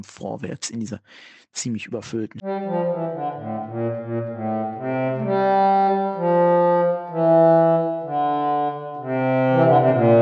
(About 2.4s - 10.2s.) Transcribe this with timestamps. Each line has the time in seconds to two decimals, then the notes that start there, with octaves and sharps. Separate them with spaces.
2.41 G3
2.65 F3
2.89 E3
3.12 D3
3.34 A2
3.66 A#2
3.97 A#2
4.29 A2
4.75 C3
5.18 A3
5.22 G3
6.15 F3
7.10 E3
8.03 D3
8.97 C3
9.51 E3
9.64 D3
9.77 C3
9.90 A#2